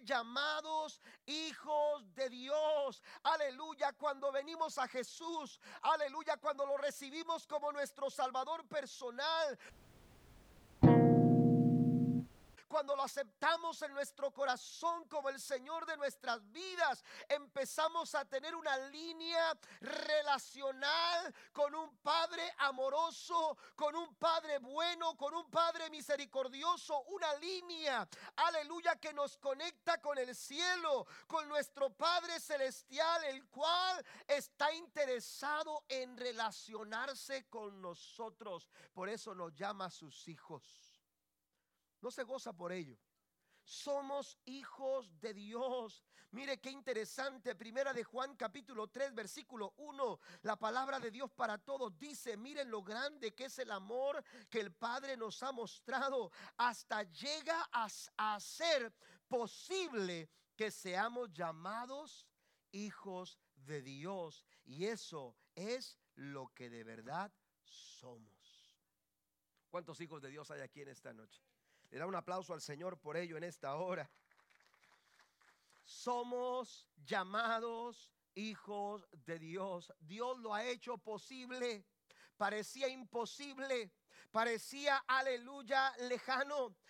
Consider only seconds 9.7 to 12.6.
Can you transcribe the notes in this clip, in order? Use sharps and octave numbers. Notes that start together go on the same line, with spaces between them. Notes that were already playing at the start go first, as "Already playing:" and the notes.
B2 D#3 F3 A#3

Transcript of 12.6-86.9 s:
cuando lo aceptamos en nuestro corazón como el Señor de nuestras vidas, empezamos a tener una línea relacional con un Padre amoroso, con un Padre bueno, con un Padre misericordioso, una línea, aleluya, que nos conecta con el cielo, con nuestro Padre celestial, el cual está interesado en relacionarse con nosotros. Por eso nos llama a sus hijos. No se goza por ello. Somos hijos de Dios. Mire qué interesante. Primera de Juan capítulo 3 versículo 1. La palabra de Dios para todos dice, miren lo grande que es el amor que el Padre nos ha mostrado. Hasta llega a, a ser posible que seamos llamados hijos de Dios. Y eso es lo que de verdad somos. ¿Cuántos hijos de Dios hay aquí en esta noche? Le da un aplauso al Señor por ello en esta hora. Somos llamados hijos de Dios. Dios lo ha hecho posible. Parecía imposible parecía, aleluya, lejano,